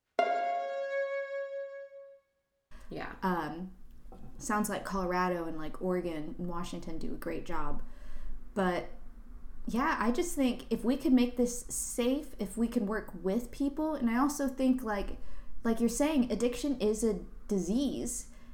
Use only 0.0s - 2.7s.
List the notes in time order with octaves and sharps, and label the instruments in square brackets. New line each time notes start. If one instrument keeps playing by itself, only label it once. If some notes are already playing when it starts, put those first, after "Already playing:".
[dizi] C#5 [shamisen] F5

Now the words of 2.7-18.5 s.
yeah Um, sounds like Colorado and like Oregon and Washington do a great job. But yeah, I just think if we could make this safe, if we can work with people, and I also think like like you're saying, addiction is a disease,